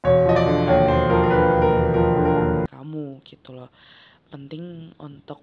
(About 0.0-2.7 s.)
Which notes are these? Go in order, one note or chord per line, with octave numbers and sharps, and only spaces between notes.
E1 C#5
F3 D#5
D5
D3
D#2 C#5
E1 C5
F3 A#4
A#4
D3 B4
D#2
A#4
E1
F3 A#4
D3
A#4
D#2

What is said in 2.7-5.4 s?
kamu gitu loh. Penting untuk